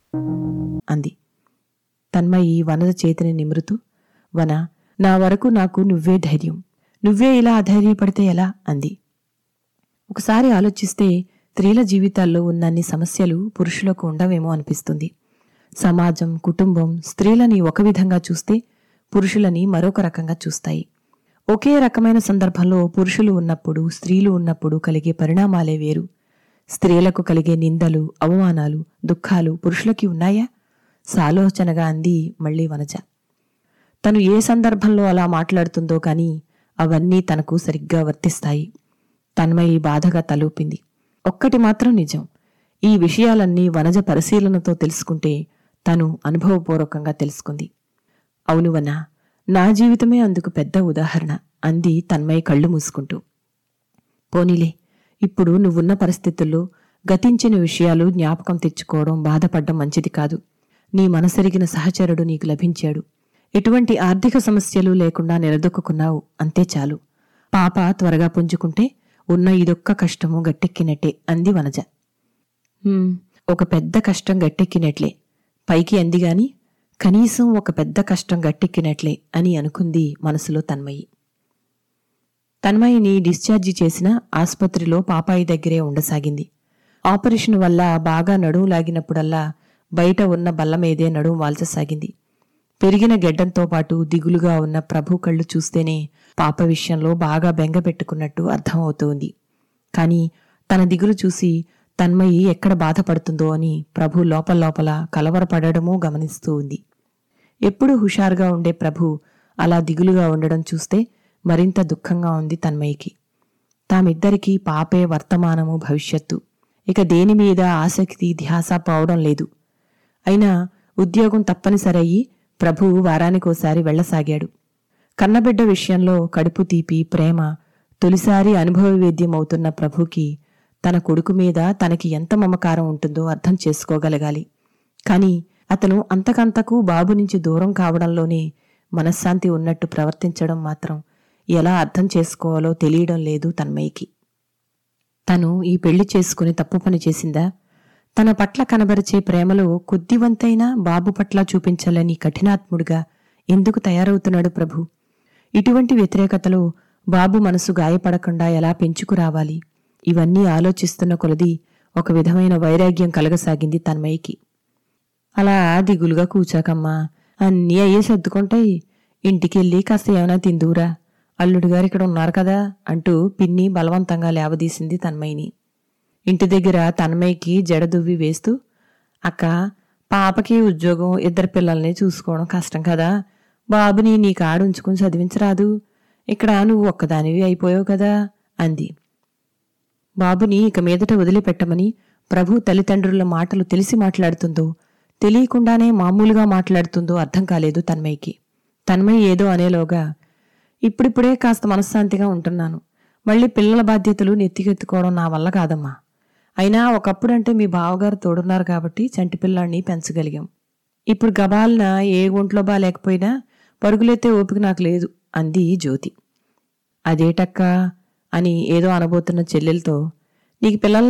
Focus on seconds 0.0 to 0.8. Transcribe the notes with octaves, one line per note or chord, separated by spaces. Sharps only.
C3 D#4
F3
D2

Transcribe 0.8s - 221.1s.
అంది. తన్మయి వనద చేతిని నిమురుతూ వన నా వరకు నాకు నువ్వే ధైర్యం. నువ్వే ఇలా అధైర్యపడితే ఎలా? అంది. ఒకసారి ఆలోచిస్తే స్త్రీల జీవితాల్లో ఉన్నన్ని సమస్యలు పురుషులకు ఉండవేమో అనిపిస్తుంది. సమాజం కుటుంబం స్త్రీలని ఒక విధంగా చూస్తే పురుషులని మరొక రకంగా చూస్తాయి. ఒకే రకమైన సందర్భంలో పురుషులు ఉన్నప్పుడు స్త్రీలు ఉన్నప్పుడు కలిగే పరిణామాలే వేరు. స్త్రీలకు కలిగే నిందలు అవమానాలు దుఃఖాలు పురుషులకి ఉన్నాయా? సాలోచనగా అంది మళ్ళీ వనజ. తను ఏ సందర్భంలో అలా మాట్లాడుతుందో కాని అవన్నీ తనకు సరిగ్గా వర్తిస్తాయి. తన్మయి బాధగా తలూపింది. ఒక్కటి మాత్రం నిజం. ఈ విషయాలన్నీ వనజ పరిశీలనతో తెలుసుకుంటే తను అనుభవపూర్వకంగా తెలుసుకుంది. అవును వన? నా జీవితమే అందుకు పెద్ద ఉదాహరణ అంది తన్మయ్య కళ్ళు మూసుకుంటూ. పోనీలే ఇప్పుడు నువ్వున్న పరిస్థితుల్లో గతించిన విషయాలు జ్ఞాపకం తెచ్చుకోవడం బాధపడ్డం మంచిది కాదు. నీ మనసెరిగిన సహచరుడు నీకు లభించాడు. ఎటువంటి ఆర్థిక సమస్యలు లేకుండా నిలదొక్కున్నావు అంతే చాలు. పాప త్వరగా పుంజుకుంటే ఉన్న ఇదొక్క కష్టము గట్టెక్కినట్టే అంది వనజ. ఒక పెద్ద కష్టం గట్టెక్కినట్లే. పైకి అందిగాని కనీసం ఒక పెద్ద కష్టం గట్టెక్కినట్లే అని అనుకుంది మనసులో తన్మయి. తన్మయిని డిశ్చార్జి చేసిన ఆసుపత్రిలో పాపాయి దగ్గరే ఉండసాగింది. ఆపరేషన్ వల్ల బాగా నడుము లాగినప్పుడల్లా బయట ఉన్న బల్ల మీదే నడుము వాల్చసాగింది. పెరిగిన గెడ్డంతో పాటు దిగులుగా ఉన్న ప్రభు కళ్ళు చూస్తేనే పాప విషయంలో బాగా బెంగ పెట్టుకున్నట్టు అర్థమవుతోంది. కాని తన దిగులు చూసి తన్మయి ఎక్కడ బాధపడుతుందో అని ప్రభు లోపల లోపల కలవరపడడమూ గమనిస్తూ ఉంది. ఎప్పుడూ హుషారుగా ఉండే ప్రభు అలా దిగులుగా ఉండడం చూస్తే మరింత దుఃఖంగా ఉంది తన్మయికి. తామిద్దరికీ పాపే వర్తమానము భవిష్యత్తు. ఇక దేని మీద ఆసక్తి ధ్యాస పోవడం లేదు. అయినా ఉద్యోగం తప్పనిసరయ్యి ప్రభు వారానికోసారి వెళ్ళసాగాడు కన్నబిడ్డ విషయంలో కడుపు తీపి ప్రేమ తొలిసారి అనుభవవేద్యమవుతున్న ప్రభుకి తన కొడుకు మీద తనకి ఎంత మమకారం ఉంటుందో అర్థం చేసుకోగలగాలి. కాని అతను అంతకంతకు బాబు నుంచి దూరం కావడంలోనే మనశ్శాంతి ఉన్నట్టు ప్రవర్తించడం మాత్రం ఎలా అర్థం చేసుకోవాలో తెలియడం లేదు తన్మయ్యకి. తను ఈ పెళ్ళి చేసుకుని తప్పు పని చేసిందా? తన పట్ల కనబరిచే ప్రేమలో కొద్దివంతైనా బాబు పట్ల చూపించాలని కఠినాత్ముడిగా ఎందుకు తయారవుతున్నాడు ప్రభు? ఇటువంటి వ్యతిరేకతలో బాబు మనసు గాయపడకుండా ఎలా పెంచుకురావాలి? ఇవన్నీ ఆలోచిస్తున్న కొలది ఒక విధమైన వైరాగ్యం కలగసాగింది తన్మయ్యకి. అలా దిగులుగా కూచాకమ్మా అన్నీ అయ్యే సర్దుకుంటాయి. ఇంటికెళ్ళి కాస్త ఏమైనా తిందువురా. అల్లుడు గారు ఇక్కడ ఉన్నారు కదా అంటూ పిన్ని బలవంతంగా లేవదీసింది తన్మయ్యని. ఇంటి దగ్గర తన్మయ్యకి జడదువ్వి వేస్తూ అక్క పాపకి ఉద్యోగం ఇద్దరు పిల్లల్ని చూసుకోవడం కష్టం కదా. బాబుని నీ కాడు ఉంచుకుని చదివించరాదు. ఇక్కడ నువ్వు ఒక్కదానివి అయిపోయావు కదా అంది. బాబుని ఇక మీదట వదిలిపెట్టమని ప్రభు తల్లిదండ్రుల మాటలు తెలిసి మాట్లాడుతుందో తెలియకుండానే మామూలుగా మాట్లాడుతుందో అర్థం కాలేదు తన్మయ్యకి. తన్మయ్య ఏదో అనేలోగా ఇప్పుడిప్పుడే కాస్త మనశ్శాంతిగా ఉంటున్నాను. మళ్ళీ పిల్లల బాధ్యతలు నెత్తికెత్తుకోవడం నా వల్ల కాదమ్మా. అయినా ఒకప్పుడంటే మీ బావగారు తోడున్నారు కాబట్టి చంటి పిల్లాడిని పెంచగలిగాం. ఇప్పుడు గబాలన ఏ ఒంట్లో బాలేకపోయినా పరుగులెత్తే ఓపిక నాకు లేదు అంది జ్యోతి. అదేటక్కా? అని ఏదో అనబోతున్న చెల్లెలతో నీకు పిల్లలు